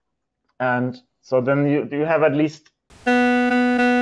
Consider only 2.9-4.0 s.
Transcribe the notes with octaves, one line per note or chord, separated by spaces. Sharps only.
B3
B3
B3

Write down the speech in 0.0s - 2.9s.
And so then you you have at least